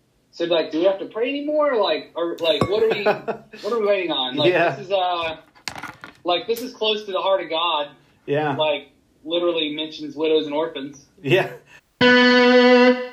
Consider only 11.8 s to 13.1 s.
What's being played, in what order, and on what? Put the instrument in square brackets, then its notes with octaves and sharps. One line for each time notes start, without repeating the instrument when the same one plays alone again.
[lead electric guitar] B3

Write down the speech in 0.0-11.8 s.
So like, do we have to pray anymore? Like, or like, what are we, what are we waiting on? Like, Yeah. this is uh, like this is close to the heart of God. Yeah. Like, literally mentions widows and orphans. Yeah.